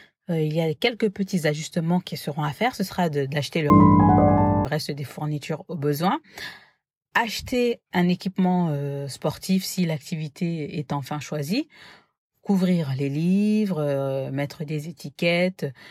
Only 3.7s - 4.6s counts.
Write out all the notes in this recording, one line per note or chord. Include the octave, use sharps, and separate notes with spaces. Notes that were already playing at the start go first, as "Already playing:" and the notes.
Already playing: A1 G2 E3 A3 C6
B5
G#5
F#5
D5
G#5
A5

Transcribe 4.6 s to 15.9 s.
reste des fournitures au besoin acheter un équipement euh, sportif si l'activité est enfin choisie, couvrir les livres, euh, mettre des étiquettes,